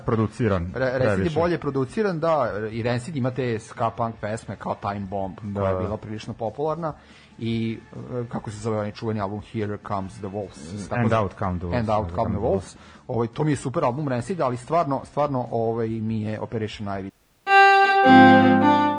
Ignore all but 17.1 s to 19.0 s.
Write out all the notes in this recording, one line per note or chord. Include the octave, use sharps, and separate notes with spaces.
G4
G#2 F3 C4
D4